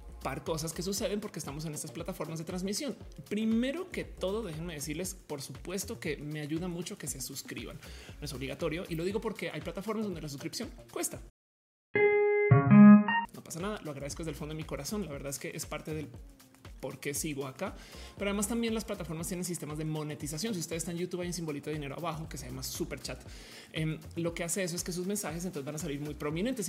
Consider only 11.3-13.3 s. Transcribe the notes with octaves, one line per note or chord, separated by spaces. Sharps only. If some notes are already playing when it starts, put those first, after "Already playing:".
G#4
C#3
G#3
A#5